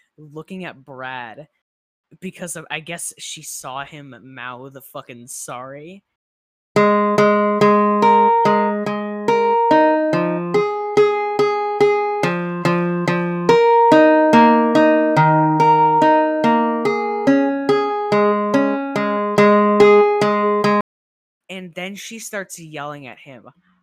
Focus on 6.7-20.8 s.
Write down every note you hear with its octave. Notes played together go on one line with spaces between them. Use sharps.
G#3
G#3
G#3
A#4
G#3
G#3
A#4
D#4
F3
G#4
G#4
G#4
G#4
F3
F3
F3
A#4
D#4
A#3
D#4
D#3
A#4
D#4
A#3
G#4
C#4
G#4
G#3
C#4
G#3
G#3
G#4
G#3
G#3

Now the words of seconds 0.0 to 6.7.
looking at Brad, because of I guess she saw him mouth the fucking sorry,